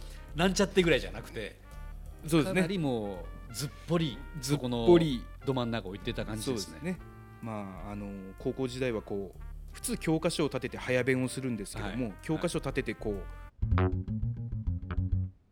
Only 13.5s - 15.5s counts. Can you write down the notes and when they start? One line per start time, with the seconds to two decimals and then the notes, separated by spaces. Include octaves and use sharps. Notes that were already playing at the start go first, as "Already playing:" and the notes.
13.62 A2
13.71 F2
13.77 F#2
13.92 F#2
14.08 A2
14.22 A#2
14.37 A#2
14.52 A2
14.67 F2
14.82 F#2
14.90 F2
14.97 F#2
15.12 F#2